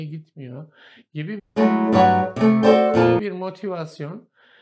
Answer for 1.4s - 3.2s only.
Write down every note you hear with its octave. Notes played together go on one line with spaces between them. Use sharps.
F#3 G#3 A3 E4
G2 F#3 B4 C#5 F#5
C3 A3
F#4 A4 A#4 C5 D5 G5
F2 A#2 F3 A5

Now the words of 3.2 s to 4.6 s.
bir motivasyon.